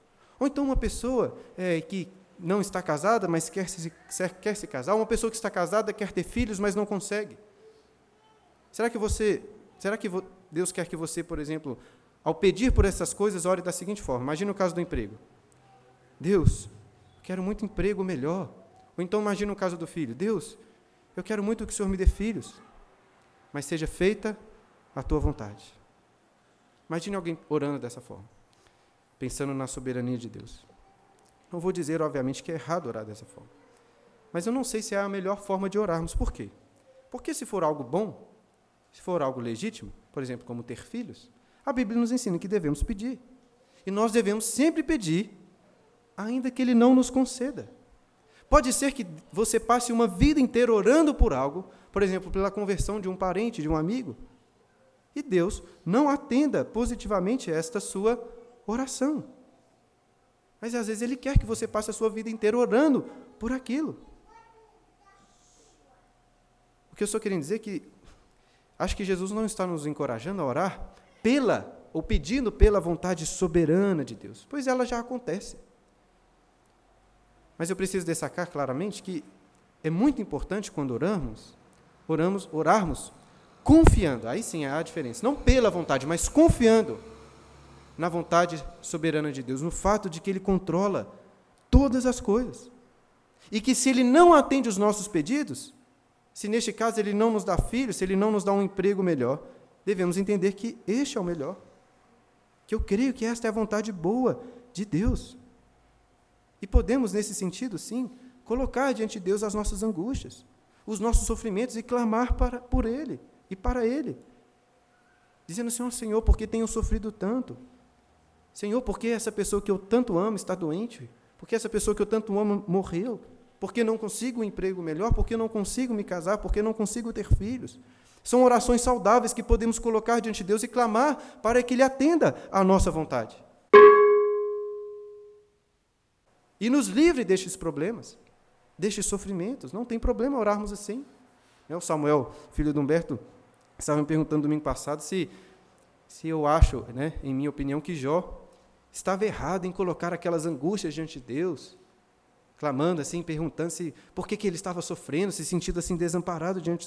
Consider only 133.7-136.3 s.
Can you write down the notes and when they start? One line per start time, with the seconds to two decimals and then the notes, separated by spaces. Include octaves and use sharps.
133.74 G#4 C6 G#6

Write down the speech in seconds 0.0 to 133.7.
Ou então uma pessoa é, que não está casada, mas quer se, quer se casar. Uma pessoa que está casada quer ter filhos, mas não consegue. Será que você, será que Deus quer que você, por exemplo, ao pedir por essas coisas, ore da seguinte forma? Imagine o caso do emprego. Deus, quero muito emprego melhor. Ou então imagine o caso do filho. Deus, eu quero muito que o Senhor me dê filhos, mas seja feita a tua vontade. Imagine alguém orando dessa forma, pensando na soberania de Deus. Não vou dizer, obviamente, que é errado orar dessa forma. Mas eu não sei se é a melhor forma de orarmos. Por quê? Porque se for algo bom, se for algo legítimo, por exemplo, como ter filhos, a Bíblia nos ensina que devemos pedir. E nós devemos sempre pedir, ainda que Ele não nos conceda. Pode ser que você passe uma vida inteira orando por algo, por exemplo, pela conversão de um parente, de um amigo, e Deus não atenda positivamente esta sua oração. Mas às vezes Ele quer que você passe a sua vida inteira orando por aquilo. O que eu estou querendo dizer é que acho que Jesus não está nos encorajando a orar pela ou pedindo pela vontade soberana de Deus, pois ela já acontece. Mas eu preciso destacar claramente que é muito importante quando oramos, oramos, orarmos confiando. Aí sim há a diferença, não pela vontade, mas confiando na vontade soberana de Deus, no fato de que Ele controla todas as coisas. E que se Ele não atende os nossos pedidos, se neste caso Ele não nos dá filhos, se Ele não nos dá um emprego melhor, devemos entender que este é o melhor. Que eu creio que esta é a vontade boa de Deus. E podemos, nesse sentido, sim, colocar diante de Deus as nossas angústias, os nossos sofrimentos e clamar para, por Ele e para Ele. Dizendo, Senhor, Senhor, por que tenho sofrido tanto? Senhor, por que essa pessoa que eu tanto amo está doente? Por que essa pessoa que eu tanto amo morreu? Por que não consigo um emprego melhor? Por que não consigo me casar? Por que não consigo ter filhos? São orações saudáveis que podemos colocar diante de Deus e clamar para que Ele atenda à nossa vontade